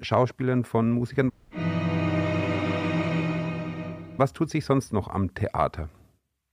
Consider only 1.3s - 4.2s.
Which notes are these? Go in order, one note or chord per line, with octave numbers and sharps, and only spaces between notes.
G2 B2 E3 F3 D#4 D#5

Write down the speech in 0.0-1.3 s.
Schauspielern, von Musikern.